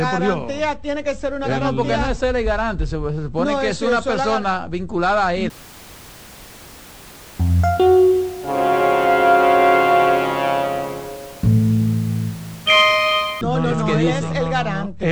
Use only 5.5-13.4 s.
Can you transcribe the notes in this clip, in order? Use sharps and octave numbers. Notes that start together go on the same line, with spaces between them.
F2
F5
F#4
F2 G#2 C#3 F#4 C5 F5
A2 E3
D#5 C6 C7 D7 G7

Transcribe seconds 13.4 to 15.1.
No, no, no, él es el garante.